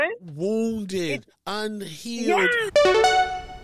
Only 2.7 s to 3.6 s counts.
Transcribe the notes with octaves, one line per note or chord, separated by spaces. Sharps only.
D5
F#4
A4
F#5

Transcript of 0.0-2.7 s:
wounded, unhealed, yes.